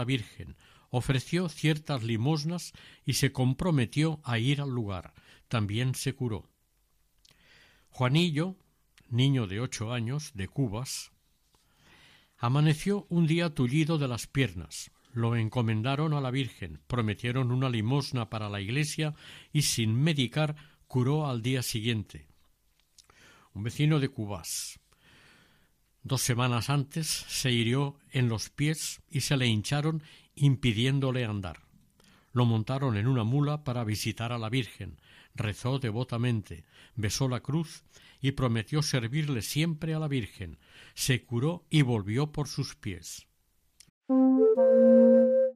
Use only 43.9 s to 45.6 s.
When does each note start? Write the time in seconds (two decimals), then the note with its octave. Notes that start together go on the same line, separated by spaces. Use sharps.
44.09 C4
44.38 A4
44.56 A#3 C5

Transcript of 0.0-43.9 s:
Virgen, ofreció ciertas limosnas y se comprometió a ir al lugar. También se curó. Juanillo, niño de ocho años, de Cubas, amaneció un día tullido de las piernas. Lo encomendaron a la Virgen, prometieron una limosna para la iglesia y sin medicar curó al día siguiente. Un vecino de Cubas, Dos semanas antes se hirió en los pies y se le hincharon impidiéndole andar. Lo montaron en una mula para visitar a la Virgen, rezó devotamente, besó la cruz y prometió servirle siempre a la Virgen, se curó y volvió por sus pies.